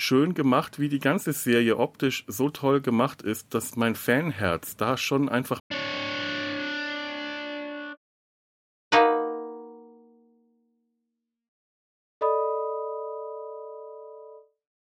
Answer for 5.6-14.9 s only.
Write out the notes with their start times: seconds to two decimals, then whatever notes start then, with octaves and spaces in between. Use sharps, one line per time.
5.71 D4 C#5
8.92 A#3 D#4 F#4 B4
12.21 A4 D5 D#5 B5 D#6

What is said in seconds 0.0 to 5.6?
schön gemacht, wie die ganze Serie optisch so toll gemacht ist, dass mein Fanherz da schon einfach